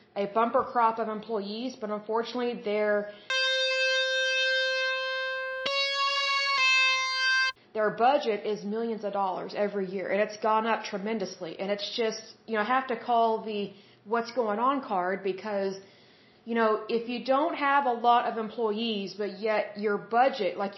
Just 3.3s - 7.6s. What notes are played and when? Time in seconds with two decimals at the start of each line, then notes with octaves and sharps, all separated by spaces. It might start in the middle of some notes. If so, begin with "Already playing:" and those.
Already playing: C5
5.66 C#5
6.58 C5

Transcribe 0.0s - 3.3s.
a bumper crop of employees, but unfortunately their